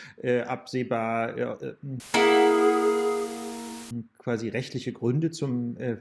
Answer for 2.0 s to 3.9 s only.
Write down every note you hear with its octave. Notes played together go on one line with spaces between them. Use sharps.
A#3 E4 G#4 F#5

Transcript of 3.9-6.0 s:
quasi rechtliche Gründe zum äh,